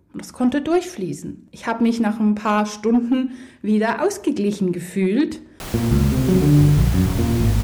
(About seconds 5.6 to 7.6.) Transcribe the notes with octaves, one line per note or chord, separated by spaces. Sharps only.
A#2
C#2
C3
F#3
D3
G1
A#1
F#2
D#1
A#2
G#1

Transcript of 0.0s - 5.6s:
Und das konnte durchfließen. Ich habe mich nach ein paar Stunden wieder ausgeglichen gefühlt